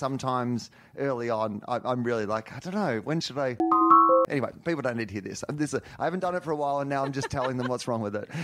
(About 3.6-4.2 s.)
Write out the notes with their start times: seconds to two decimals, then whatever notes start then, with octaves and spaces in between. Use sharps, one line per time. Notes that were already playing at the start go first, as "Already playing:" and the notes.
Already playing: E4 F#5
3.72 C6 D#6
3.81 E4
3.90 C#6 E6
4.09 C5